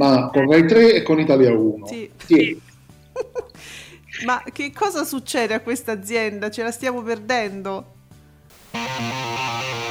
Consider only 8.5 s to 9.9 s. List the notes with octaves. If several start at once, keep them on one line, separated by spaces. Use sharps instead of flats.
A#2
C3
A#2
C3
A#2
C3
A#2
C3
A#2